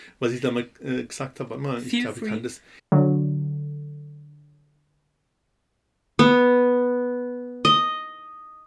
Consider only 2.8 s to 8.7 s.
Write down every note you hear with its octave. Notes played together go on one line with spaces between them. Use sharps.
D3 F#3
B3
D#5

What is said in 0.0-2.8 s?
was ich da mal äh, gesagt habe. Warte mal, ich glaube, ich kann das,